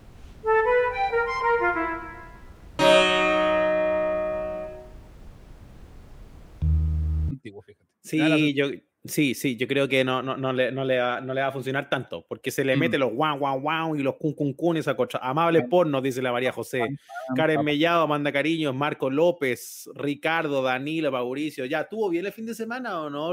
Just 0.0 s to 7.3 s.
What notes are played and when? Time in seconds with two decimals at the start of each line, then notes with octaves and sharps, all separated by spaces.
0.44 A4
0.65 B4
0.90 G5
1.11 A#4
1.27 C6
1.43 A#4
1.60 F4
1.75 E4
2.79 F#3 D#4
6.62 D#2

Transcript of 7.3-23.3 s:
antiguo, fíjate. Sí, yo, sí, sí, yo creo que no, no, no, le, no, le va, no le va a funcionar tanto, porque se le Mm. mete los guau, guau, guau y los cun, cun, cun, esa cosa. Amables pornos, dice la María José. Karen Mellado, Amanda Cariños, Marco López, Ricardo, Danilo, Mauricio. ¿Ya tuvo bien el fin de semana o no?